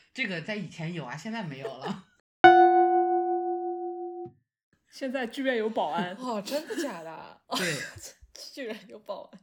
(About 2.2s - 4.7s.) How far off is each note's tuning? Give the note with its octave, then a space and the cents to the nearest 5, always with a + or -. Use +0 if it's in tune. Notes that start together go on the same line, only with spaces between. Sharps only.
F4 +0 F#5 +0